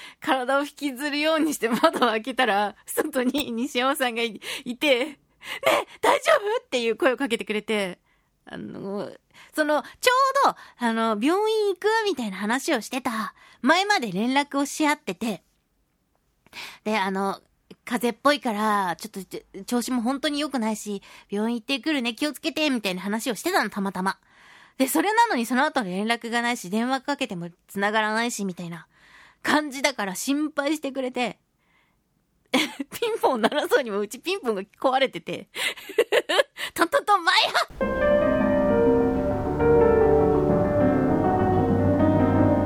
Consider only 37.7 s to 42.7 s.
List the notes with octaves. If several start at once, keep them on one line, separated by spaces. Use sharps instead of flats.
C2 C5
G3
D5
C2
C3 D#5
C2 D5
G3
C2 A#4
C3
D2
G3
D2
D3
D2 A#4
G3
A4
D2
D3 G4
A4
F#3 G4
D3 F#4
A1 D4
G2 D4
F#3 C4
D3 D4
A1 D#4
G2 F#4
G1 F#4
D#3 C4
G1
D4
F#2
G1 D#4
D#3
C4
G1
D#4
D4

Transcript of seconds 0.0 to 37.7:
体を引きずるようにして窓を開けたら、外に西山さんがいて、ね、大丈夫？っていう声をかけてくれて、あの、その、ちょうど、あの、病院行くみたいな話をしてた、前まで連絡をし合ってて、で、あの、風邪っぽいから、ちょっと、調子も本当に良くないし、病院行ってくるね、気をつけて、みたいな話をしてたの、たまたま。で、それなのにその後連絡がないし、電話かけても繋がらないし、みたいな感じだから心配してくれて、ピンポン鳴らそうにもうちピンポンが壊れてて、トントントン、マイヤ